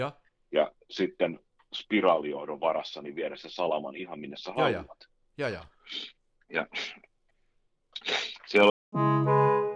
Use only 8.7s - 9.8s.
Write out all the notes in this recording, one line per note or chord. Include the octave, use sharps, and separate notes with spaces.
C#3 G#3 E4
G#3 G#4 B4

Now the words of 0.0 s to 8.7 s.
Joo, ja sitten spiraalijohdon varassa niin viedä se salaman ihan minne sä Joo, joo. haluat. Joo, joo. Ja siellä